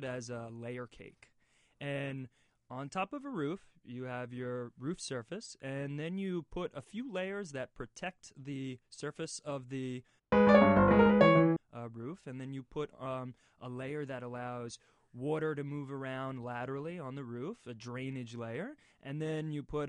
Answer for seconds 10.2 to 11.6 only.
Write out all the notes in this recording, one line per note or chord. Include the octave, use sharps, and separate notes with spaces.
G#3 B4
G#3 D5
C#5
G2
G1 C5
B4
G#3
A#4
G#3 B4
E3 C#5
E3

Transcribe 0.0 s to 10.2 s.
it as a layer cake. And on top of a roof, you have your roof surface, and then you put a few layers that protect the surface of the